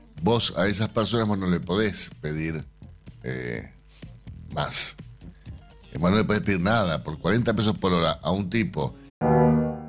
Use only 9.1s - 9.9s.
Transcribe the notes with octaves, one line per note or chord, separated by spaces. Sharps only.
D#2 B2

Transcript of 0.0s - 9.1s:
vos a esas personas no le podés pedir eh, más. no le podés pedir nada. Por 40 pesos por hora a un tipo